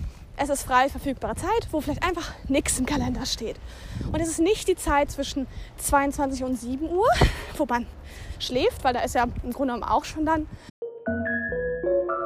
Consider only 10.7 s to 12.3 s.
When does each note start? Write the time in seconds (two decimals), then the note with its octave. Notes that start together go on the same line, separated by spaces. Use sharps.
10.82 A#4
11.06 F2 A#3 E5 F#6
11.26 G#6 A6
11.49 A1 B4
11.84 F4 C#5
12.09 E5 D6 E6 F6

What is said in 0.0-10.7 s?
es ist frei verfügbare Zeit, wo vielleicht einfach nichts im Kalender steht. Und es ist nicht die Zeit zwischen 22 und 7 Uhr, wo man schläft, weil da ist ja im Grunde genommen auch schon dann